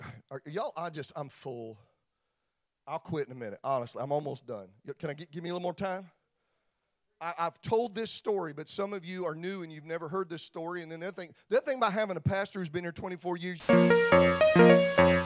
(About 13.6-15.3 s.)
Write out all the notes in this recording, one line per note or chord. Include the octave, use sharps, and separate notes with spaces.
F3 A#3 C#5
A#4
F2 C#5
D#5
F3 A#3 A#4
C#5
F2 C#5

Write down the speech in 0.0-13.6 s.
uh, y'all, I just, I'm full. I'll quit in a minute. Honestly, I'm almost done. Can I get, give me a little more time? I, have told this story, but some of you are new and you've never heard this story. And then the thing, the thing about having a pastor who's been here 24 years,